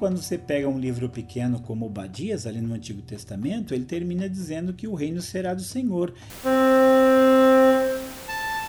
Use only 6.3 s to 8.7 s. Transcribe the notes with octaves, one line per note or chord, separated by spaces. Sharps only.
C4
A5